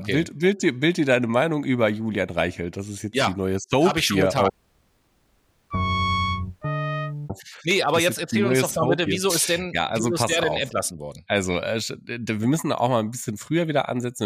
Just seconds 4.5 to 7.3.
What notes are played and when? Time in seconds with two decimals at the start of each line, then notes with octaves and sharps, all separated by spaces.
5.73 E1 F#2 C#6
6.64 D3 D#5